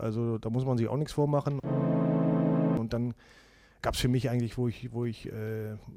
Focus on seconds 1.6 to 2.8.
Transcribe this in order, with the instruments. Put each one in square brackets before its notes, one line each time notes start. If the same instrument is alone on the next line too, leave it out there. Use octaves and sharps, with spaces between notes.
[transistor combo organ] C#3 E3 A3 C4 D#4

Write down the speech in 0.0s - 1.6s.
also da muss man sich auch nichts vormachen.